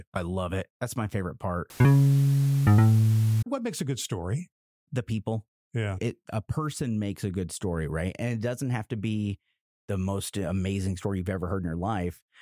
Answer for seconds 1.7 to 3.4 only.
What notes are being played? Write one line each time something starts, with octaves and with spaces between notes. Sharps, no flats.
B2
C#3
G#2
A2